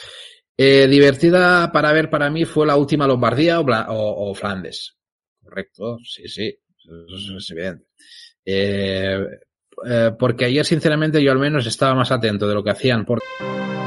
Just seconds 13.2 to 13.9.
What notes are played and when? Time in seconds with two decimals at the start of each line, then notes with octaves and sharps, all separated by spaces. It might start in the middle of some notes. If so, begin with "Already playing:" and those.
Already playing: C5
13.40 C3 D#3 G3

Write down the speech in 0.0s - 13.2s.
Eh, divertida para ver para mí fue la última Lombardía o, o, Flandes. Correcto, sí, sí, eso es evidente. Eh, eh, porque ayer, sinceramente, yo al menos estaba más atento de lo que hacían por